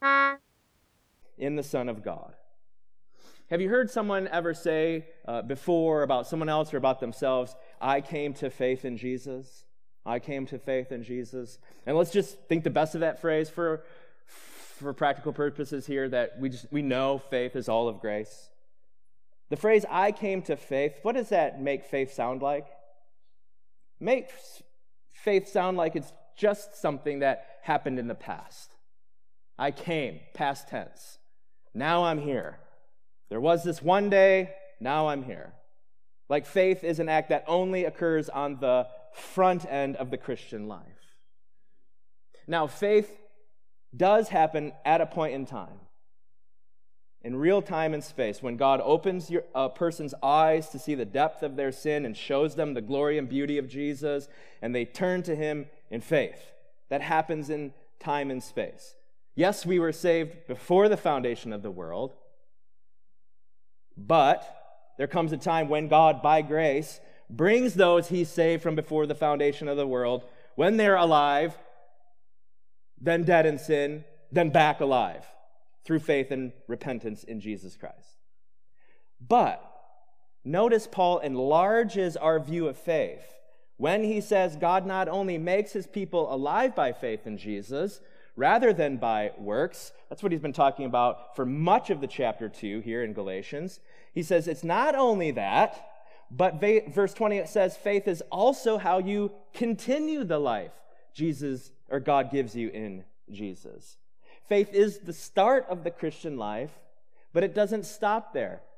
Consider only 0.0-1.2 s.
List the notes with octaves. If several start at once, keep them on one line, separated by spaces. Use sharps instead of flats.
C#4